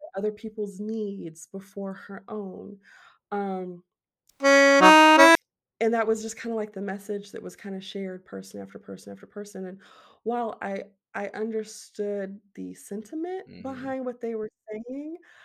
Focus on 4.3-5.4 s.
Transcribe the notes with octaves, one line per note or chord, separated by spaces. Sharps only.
C#4
F#3 D#4
C#4 E4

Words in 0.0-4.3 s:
other people's needs before her own." Um,